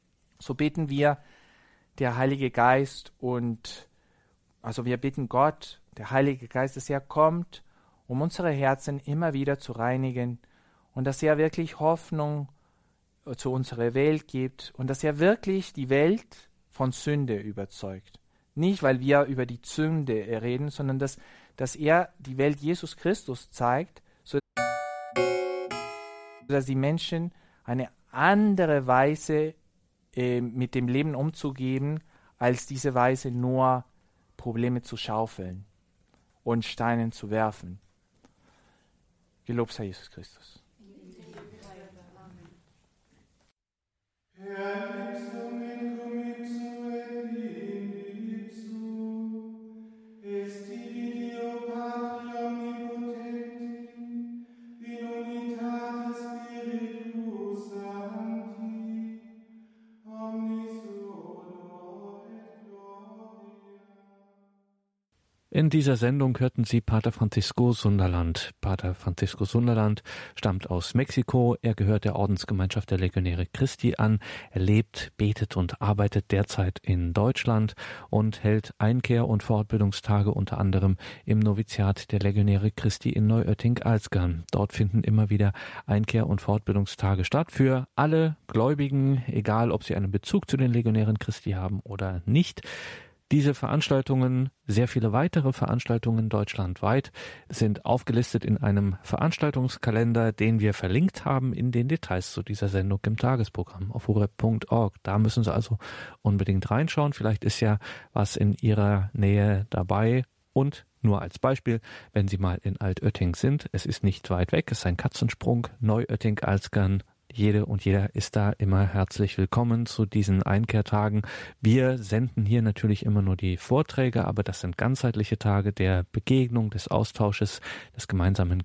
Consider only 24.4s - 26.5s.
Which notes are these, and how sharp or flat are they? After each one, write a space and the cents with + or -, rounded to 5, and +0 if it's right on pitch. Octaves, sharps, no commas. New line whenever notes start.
D5 -5 F#5 +0
C#4 +0 F#4 +0 C5 +15
E4 +35 G#4 +0